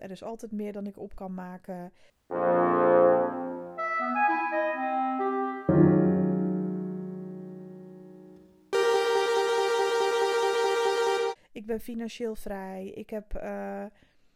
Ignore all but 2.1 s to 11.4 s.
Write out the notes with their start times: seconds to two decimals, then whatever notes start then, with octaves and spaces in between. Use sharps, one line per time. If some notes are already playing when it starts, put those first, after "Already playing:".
2.32 A#1 F2
3.78 E5
4.01 B3
4.15 G#5
4.29 E4
4.52 D#5
4.75 C4
5.19 G4
5.69 D#3 F#3 G#3 C#4 D#4 F4
8.73 G4 A#4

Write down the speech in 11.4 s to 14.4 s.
Ik ben financieel vrij. Ik heb